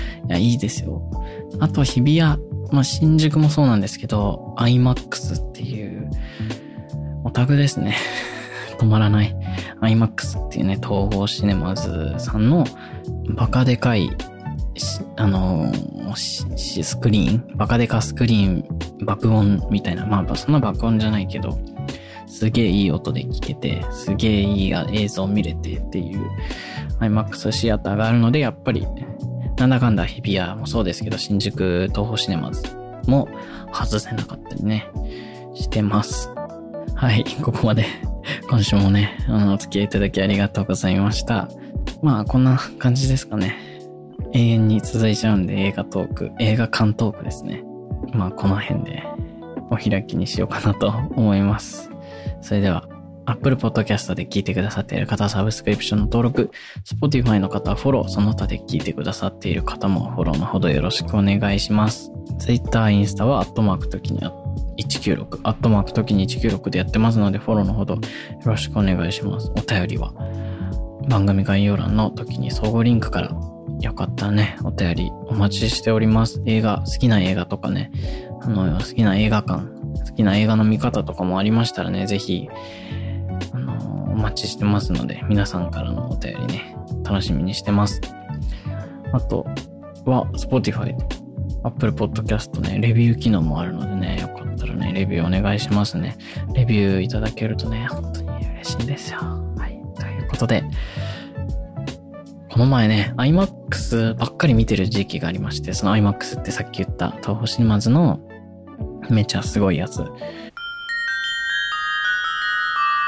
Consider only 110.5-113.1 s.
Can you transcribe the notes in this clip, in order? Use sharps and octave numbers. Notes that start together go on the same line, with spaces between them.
F6
A#6
G6
G7
G#6
D#6
F#6
E6
A#6
D6